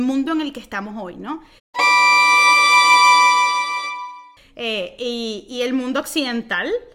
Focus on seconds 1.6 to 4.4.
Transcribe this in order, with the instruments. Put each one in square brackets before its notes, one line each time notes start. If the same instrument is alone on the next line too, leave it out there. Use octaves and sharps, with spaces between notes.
[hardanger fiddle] B5 D6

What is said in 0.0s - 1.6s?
mundo en el que estamos hoy, ¿no?